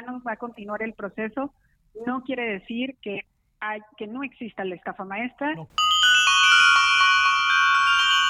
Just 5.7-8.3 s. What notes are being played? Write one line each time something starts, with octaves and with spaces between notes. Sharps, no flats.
D#6 F#7
G7
F#6 F#7
E7
C#6 D#7
D7
F6
D#7
C#6
C#6
C#6
G6
F6
F7
C#6 G7
F#7